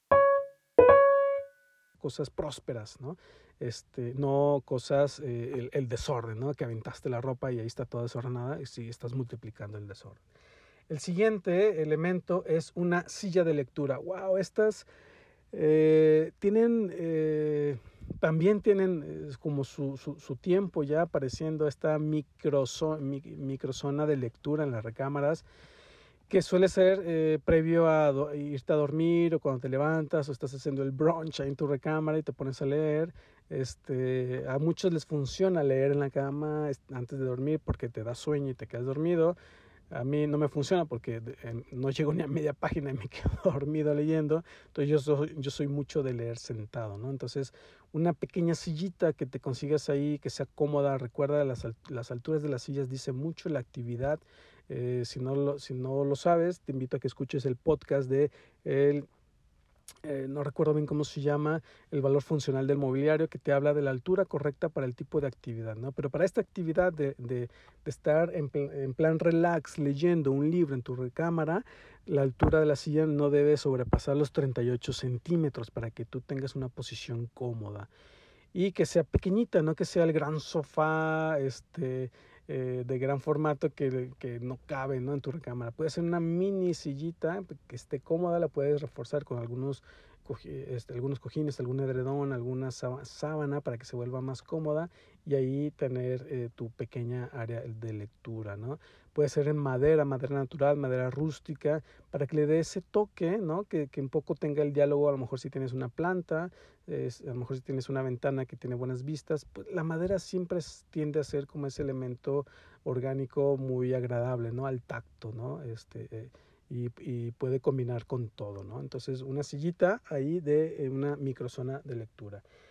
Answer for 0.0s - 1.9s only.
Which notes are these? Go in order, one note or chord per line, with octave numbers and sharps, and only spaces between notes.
C#5
B4
C#5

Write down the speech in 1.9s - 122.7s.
Cosas prósperas, ¿no? Este, no cosas, eh, el, el, desorden, ¿no? Que aventaste la ropa y ahí está toda desordenada y sí, estás multiplicando el desorden. El siguiente elemento es una silla de lectura. ¡Wow! Estas eh, tienen, eh, también tienen como su, su, tiempo ya apareciendo esta microzona, microzona de lectura en las recámaras que suele ser eh, previo a irte a dormir o cuando te levantas o estás haciendo el brunch ahí en tu recámara y te pones a leer. Este, a muchos les funciona leer en la cama antes de dormir porque te da sueño y te quedas dormido. A mí no me funciona porque no llego ni a media página y me quedo dormido leyendo. Entonces yo soy, yo soy mucho de leer sentado, ¿no? Entonces una pequeña sillita que te consigas ahí, que sea cómoda. Recuerda, las, las alturas de las sillas dice mucho la actividad. Eh, si, no lo, si no lo sabes, te invito a que escuches el podcast de el eh, no recuerdo bien cómo se llama, el valor funcional del mobiliario, que te habla de la altura correcta para el tipo de actividad, ¿no? Pero para esta actividad de, de, estar en, en, plan relax leyendo un libro en tu recámara, la altura de la silla no debe sobrepasar los 38 centímetros para que tú tengas una posición cómoda y que sea pequeñita, no que sea el gran sofá, este, eh, de gran formato que, que, no cabe ¿no? en tu recámara. Puede ser una mini sillita que esté cómoda, la puedes reforzar con algunos este, algunos cojines, algún edredón, alguna sábana para que se vuelva más cómoda y ahí tener eh, tu pequeña área de lectura, ¿no? Puede ser en madera, madera natural, madera rústica, para que le dé ese toque, ¿no? Que, un poco tenga el diálogo, a lo mejor si tienes una planta, a lo mejor si tienes una ventana que tiene buenas vistas, pues la madera siempre tiende a ser como ese elemento orgánico muy agradable, ¿no? Al tacto, ¿no? Este, eh, y, puede combinar con todo, ¿no? Entonces, una sillita ahí de eh, una microzona de lectura.